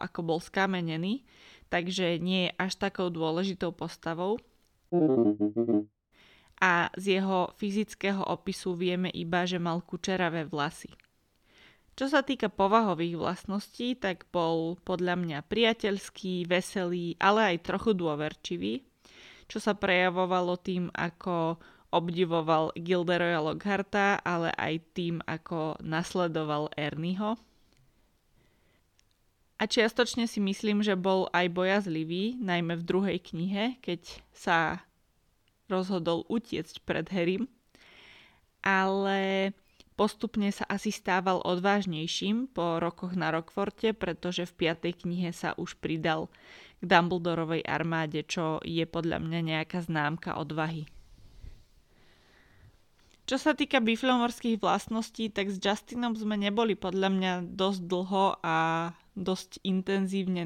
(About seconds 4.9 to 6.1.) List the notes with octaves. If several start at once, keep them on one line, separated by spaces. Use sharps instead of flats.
F3
D#3
C3
A#2
G#2
G#2
A#2
A#2
G#2